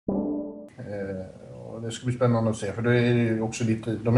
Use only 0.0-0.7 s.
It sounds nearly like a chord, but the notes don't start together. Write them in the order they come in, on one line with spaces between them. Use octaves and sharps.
G3 C4 D4 A3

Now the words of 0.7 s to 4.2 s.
Eh, och det ska bli spännande att se för det är ju också lite, de